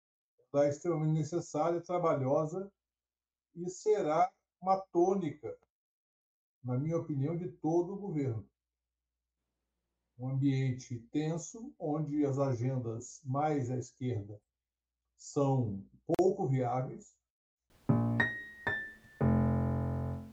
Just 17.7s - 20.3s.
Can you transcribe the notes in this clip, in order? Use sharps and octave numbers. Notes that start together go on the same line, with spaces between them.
A#1
A#6
A6
F1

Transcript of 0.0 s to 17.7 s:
é extremamente necessária, trabalhosa e será uma tônica, na minha opinião, de todo o governo. Um ambiente tenso, onde as agendas mais à esquerda são pouco viáveis,